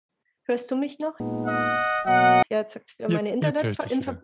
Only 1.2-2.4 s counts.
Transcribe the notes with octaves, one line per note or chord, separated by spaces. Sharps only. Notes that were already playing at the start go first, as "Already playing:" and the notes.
Already playing: A#2 G#3 B3 D#4
D#5 F#5
B2 F#3 A#3 D#5 F#5